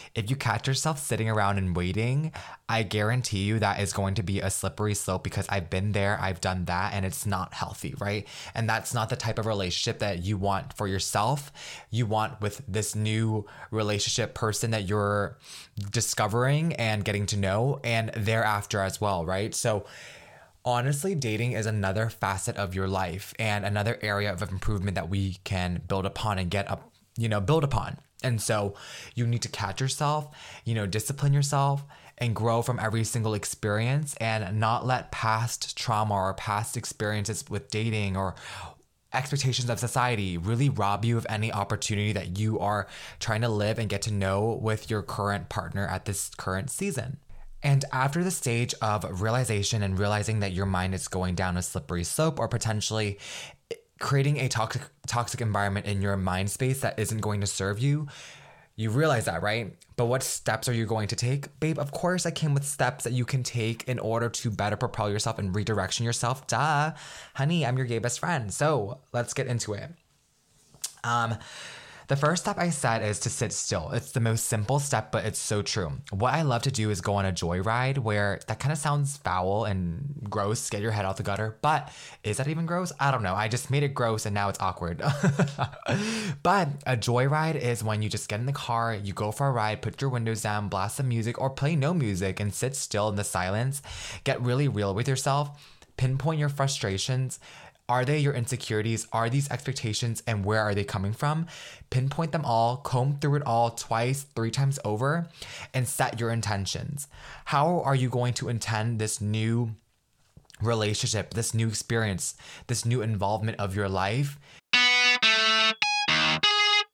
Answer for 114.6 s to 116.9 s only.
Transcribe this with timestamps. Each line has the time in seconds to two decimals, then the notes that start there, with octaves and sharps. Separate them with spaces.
114.74 B3
115.23 A3
115.83 G#5
116.09 D#2
116.44 G#4